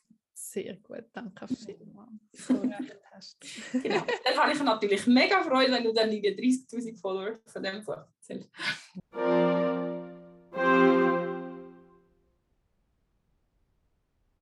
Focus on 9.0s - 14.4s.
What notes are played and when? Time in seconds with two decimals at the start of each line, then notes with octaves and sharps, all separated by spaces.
9.15 F3 C4 A#4 D5
10.55 F3 C4 G4 C5